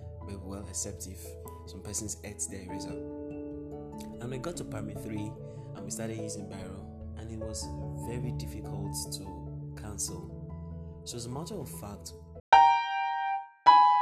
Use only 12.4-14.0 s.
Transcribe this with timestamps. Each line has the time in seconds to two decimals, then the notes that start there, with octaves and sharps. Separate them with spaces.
12.52 G5 A#5
13.66 G#5 B5